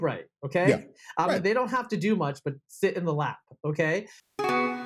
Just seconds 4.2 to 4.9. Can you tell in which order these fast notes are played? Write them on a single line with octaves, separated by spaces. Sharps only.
G#4 F#4 B3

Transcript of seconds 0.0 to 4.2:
bright okay yeah, um, right. they don't have to do much but sit in the lap okay